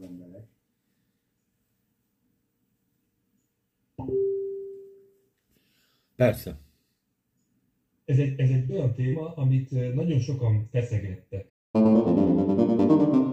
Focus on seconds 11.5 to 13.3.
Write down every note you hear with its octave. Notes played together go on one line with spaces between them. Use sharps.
A2
A2
A#2
F2
G2
F2
G2
G2
A#2
A#2
G2
D#3
D3
C3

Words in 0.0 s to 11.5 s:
emberek. Persze. Ez egy, ez egy olyan téma, amit nagyon sokan feszegettek